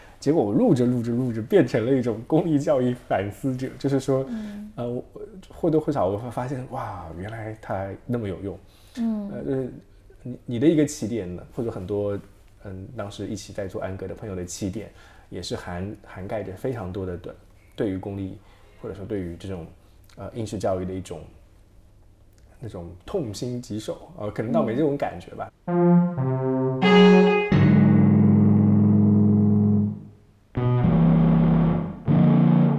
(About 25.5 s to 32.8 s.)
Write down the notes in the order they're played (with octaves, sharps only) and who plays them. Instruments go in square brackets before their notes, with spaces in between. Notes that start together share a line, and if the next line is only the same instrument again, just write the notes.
[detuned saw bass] F3
C3
[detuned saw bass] F#3 [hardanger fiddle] G#4
[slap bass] G#2 D3 D#3 F#3
[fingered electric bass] B2
F#1 E3 G3 A#3
D3 F3 A#3 D4